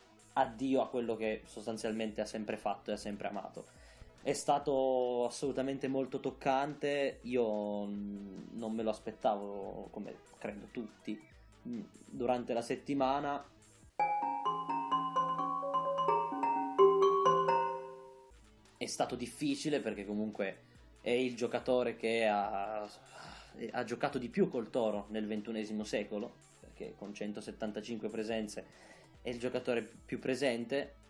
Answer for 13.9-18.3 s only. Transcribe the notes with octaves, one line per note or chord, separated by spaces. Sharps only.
C5 G#5
C#4 A#5
G#4 C6
C#4 A#5
C#4 C6
C5 C6
C6
C#4 C#6
C#5
C6
C#5
C6
G#4 A#5
C#4
A#5
C#4
G4 C6
G4 C#6
C5 C6
C5 A#5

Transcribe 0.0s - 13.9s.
addio a quello che sostanzialmente ha sempre fatto e ha sempre amato. È stato assolutamente molto toccante, io non me lo aspettavo come credo tutti durante la settimana.